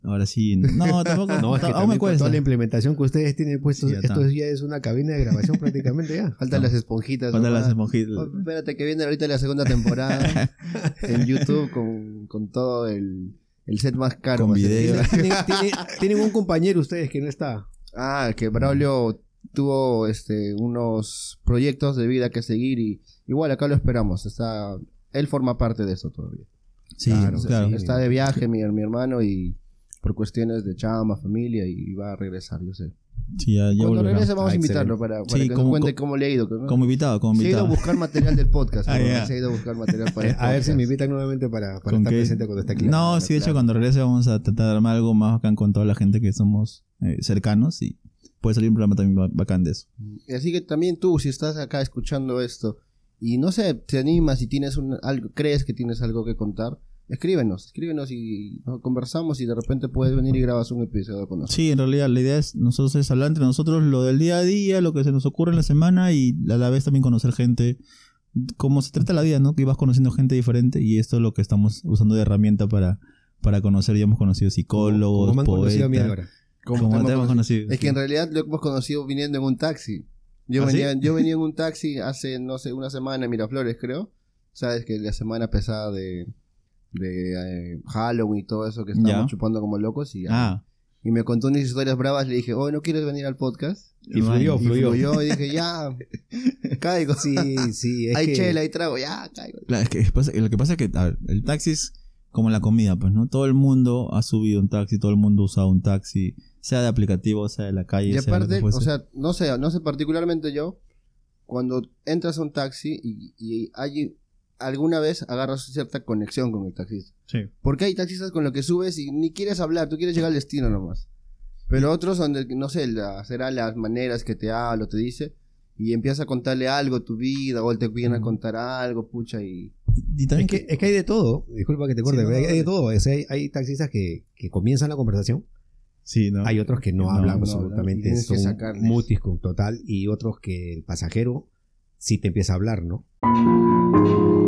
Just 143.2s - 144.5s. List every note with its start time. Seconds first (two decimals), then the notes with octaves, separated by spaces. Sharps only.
143.23 A#2 B5
143.46 F3
143.70 F3
143.93 G#2 C6
144.16 F3